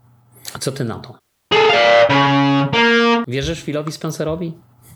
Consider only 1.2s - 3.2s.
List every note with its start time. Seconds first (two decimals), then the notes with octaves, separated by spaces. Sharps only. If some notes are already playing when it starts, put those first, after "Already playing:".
1.52 G#4 A4
1.70 D5 F5
2.10 C#3
2.73 A#3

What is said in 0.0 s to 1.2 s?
Co ty na to?